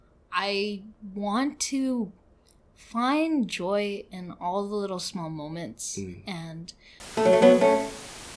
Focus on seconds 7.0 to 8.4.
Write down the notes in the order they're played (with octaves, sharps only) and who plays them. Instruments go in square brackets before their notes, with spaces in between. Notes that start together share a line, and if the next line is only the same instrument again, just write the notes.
[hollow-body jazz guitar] A3
F#3
A3
F#3 B3
A3 C#4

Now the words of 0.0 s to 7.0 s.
I want to find joy in all the little small moments. Mm. And